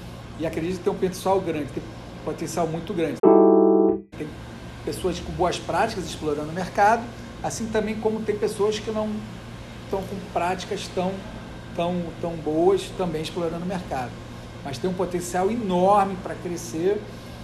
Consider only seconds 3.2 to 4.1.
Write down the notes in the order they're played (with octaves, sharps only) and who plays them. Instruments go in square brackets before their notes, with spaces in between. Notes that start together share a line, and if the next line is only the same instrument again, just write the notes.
[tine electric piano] G3 D#4 E4 F#4 G4 A4